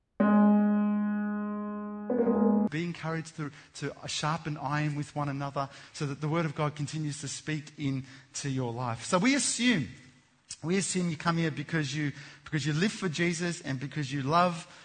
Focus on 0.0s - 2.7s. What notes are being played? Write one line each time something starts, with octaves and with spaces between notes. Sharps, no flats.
G#3
B3
A#3
G#3
A#3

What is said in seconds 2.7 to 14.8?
Be encouraged to, to sharpen iron with one another so that the Word of God continues to speak into your life. So we assume we assume you come here because you, because you live for Jesus and because you love,